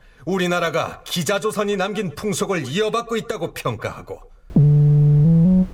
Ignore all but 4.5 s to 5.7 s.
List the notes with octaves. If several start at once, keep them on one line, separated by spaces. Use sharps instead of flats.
C#3
D3
E3
F#3